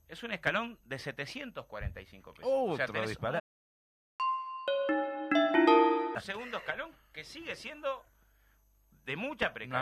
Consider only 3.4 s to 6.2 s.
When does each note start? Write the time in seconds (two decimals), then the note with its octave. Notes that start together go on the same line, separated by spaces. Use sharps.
4.20 C6
4.68 C#5
4.89 D#4
5.31 D4 E5
5.54 E4 F4
5.67 A#4 A5 D#6